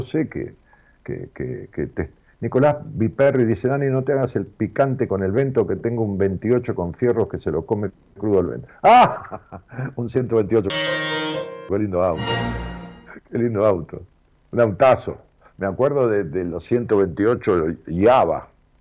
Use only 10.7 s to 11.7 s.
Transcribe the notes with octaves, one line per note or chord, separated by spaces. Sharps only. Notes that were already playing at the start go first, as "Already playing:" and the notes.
Already playing: D#3 C#5
C5
A#4
C5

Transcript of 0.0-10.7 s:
sé que, que, que- que te- Nicolás Viperri dice, Dani, no te hagas el picante con el vento, que tengo un 28 con fierros que se lo come crudo el vento. ¡Ah! Un 128,